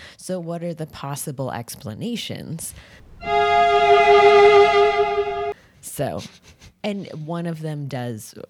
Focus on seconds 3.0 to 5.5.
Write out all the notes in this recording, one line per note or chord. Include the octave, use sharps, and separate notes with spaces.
G#4 F5